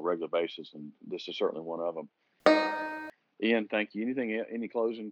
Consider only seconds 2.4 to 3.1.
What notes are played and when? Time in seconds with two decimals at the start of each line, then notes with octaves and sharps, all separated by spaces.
2.46 D#4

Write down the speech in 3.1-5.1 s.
Ian, thank you. Anything, any closing